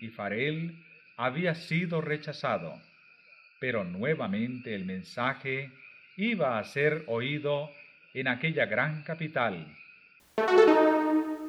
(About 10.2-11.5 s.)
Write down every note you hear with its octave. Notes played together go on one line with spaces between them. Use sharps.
A3
F#4
A4
D#4